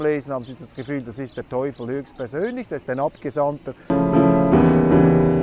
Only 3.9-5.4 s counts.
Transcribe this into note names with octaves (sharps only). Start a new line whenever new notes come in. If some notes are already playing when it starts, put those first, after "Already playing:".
Already playing: C#3 F3 A3 C#4 E4
C#3 F3 A3 C#4 E4
D#2 C#3 E3 G3 B3
D#2 C#3 E3 G3 B3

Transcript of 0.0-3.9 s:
lesen, haben Sie das Gefühl, das ist der Teufel höchstpersönlich. Das ist ein Abgesandter